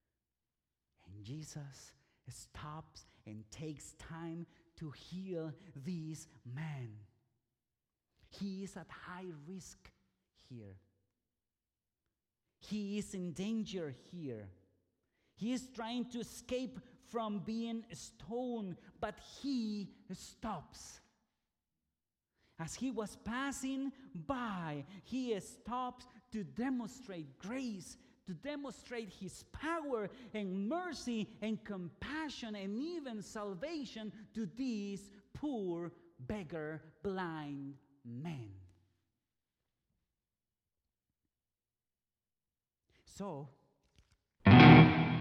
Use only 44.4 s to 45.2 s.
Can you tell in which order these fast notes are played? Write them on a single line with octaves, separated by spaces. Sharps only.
G2 B2 E2 D#3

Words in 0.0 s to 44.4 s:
And Jesus stops and takes time to heal this man. He is at high risk here. He is in danger here. He is trying to escape from being stoned, but he stops. As he was passing by, he stops to demonstrate grace, to demonstrate his power and mercy and compassion and even salvation to these poor, beggar, blind men. So,